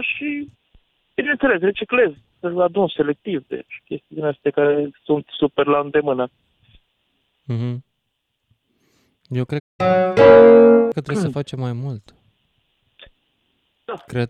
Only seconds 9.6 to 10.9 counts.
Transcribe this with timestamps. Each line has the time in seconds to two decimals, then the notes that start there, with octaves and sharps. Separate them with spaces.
9.80 F#3
10.17 A#3 C#4 E4